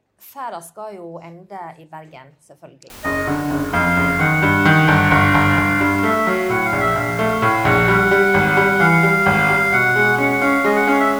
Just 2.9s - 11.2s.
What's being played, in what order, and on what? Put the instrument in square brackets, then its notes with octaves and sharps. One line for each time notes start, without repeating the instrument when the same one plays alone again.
[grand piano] F#1 [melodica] D#5
[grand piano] D3
F#1
[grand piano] F2 [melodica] F5
[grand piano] F#1
[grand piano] D#3 [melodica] F#5
[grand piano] G2
D#3
G1
[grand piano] G1 [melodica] F5
[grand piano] G1
G1
G2
[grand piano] A3 [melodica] E5
[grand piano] F#3 [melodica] F5
[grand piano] A2 [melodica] F#5
[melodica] F5
[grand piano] A#1
[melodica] E5
[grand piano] A#1 [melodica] F5
[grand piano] A3
[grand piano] A2 [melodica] F5
[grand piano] A#1 [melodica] F#5
[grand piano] G3
G3
G#1
G3
[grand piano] E3 [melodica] F5
[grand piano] G3
G#1
G3
[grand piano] B2 [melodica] F#5
[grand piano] G#3
[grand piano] C#4 [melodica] F#5
[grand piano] C#4 [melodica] F5
[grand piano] G#3 [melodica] D#5
[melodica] F#5
[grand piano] C#4 [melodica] F5
[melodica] E5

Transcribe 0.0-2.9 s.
Ferda skal jo ende i Bergen, selvfølgelig.